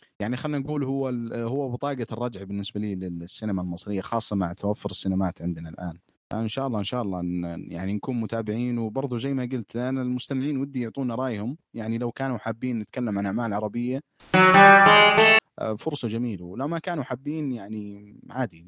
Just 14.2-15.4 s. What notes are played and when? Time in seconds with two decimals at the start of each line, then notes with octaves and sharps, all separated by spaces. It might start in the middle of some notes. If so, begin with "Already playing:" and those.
14.34 F#3
14.54 G3
14.86 G#3
15.17 A3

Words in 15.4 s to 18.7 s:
آه، فرصة جميلة. ولو ما كانوا حابين يعني عادي.